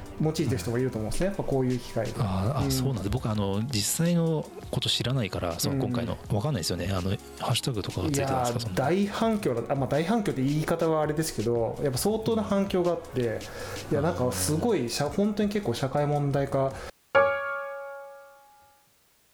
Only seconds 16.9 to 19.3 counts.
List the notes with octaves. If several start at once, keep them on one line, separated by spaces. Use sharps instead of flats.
C#5 G#5 D6 F6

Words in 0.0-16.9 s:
用いてる人もいると思うんですね。やっぱこういう機会で。ああ、うん。そうなんです僕あの実際のこと知らないからその今回の、わかんないですよね。あのハッシュタグとかがついいてたですか？大反響だあ、まあ、大反響って言い方はあれですけどやっぱ相当な反響があっていやなんかすごい社本当に結構社会問題化